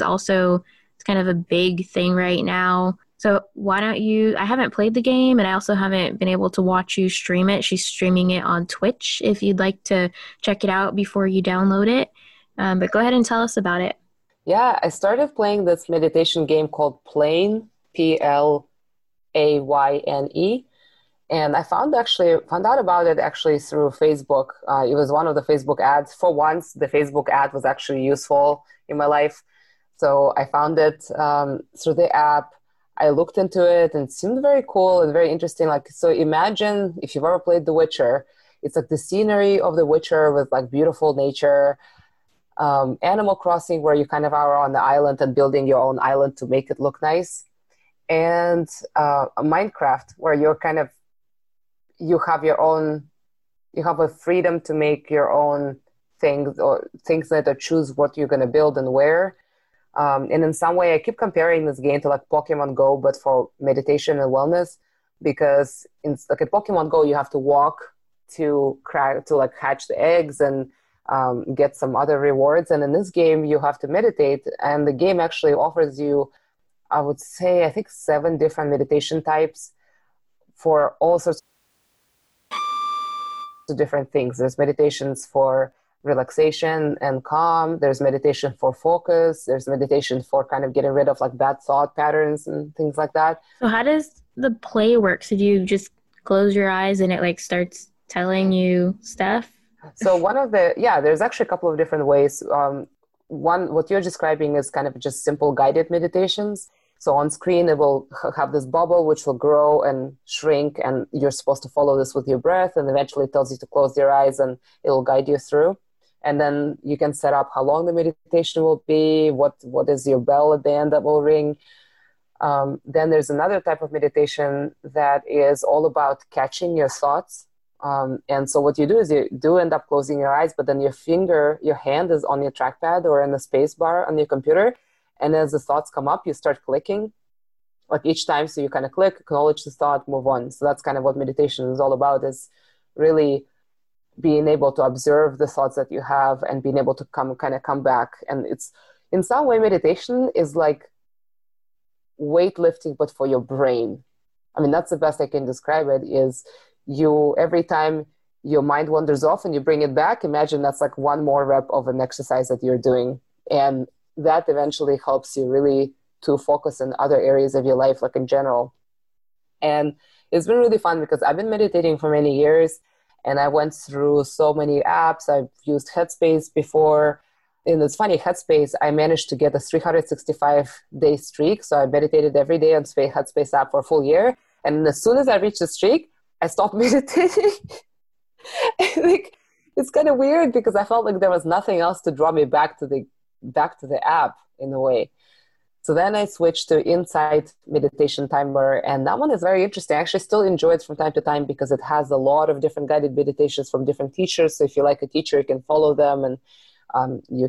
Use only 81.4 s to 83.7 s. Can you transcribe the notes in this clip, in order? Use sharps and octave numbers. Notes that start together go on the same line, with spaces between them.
D6